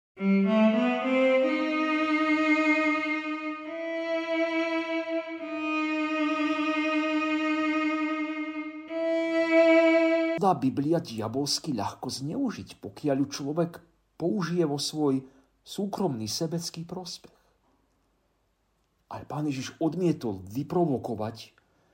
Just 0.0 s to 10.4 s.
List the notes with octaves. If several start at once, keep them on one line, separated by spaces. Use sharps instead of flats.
G3
A3
B3
C4
D#4
E4
D#4
E4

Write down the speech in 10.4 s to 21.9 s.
dá Biblia diabolsky ľahko zneužiť, pokiaľ ju človek použije vo svoj súkromný sebecký prospech. Ale pán Ježiš odmietol vyprovokovať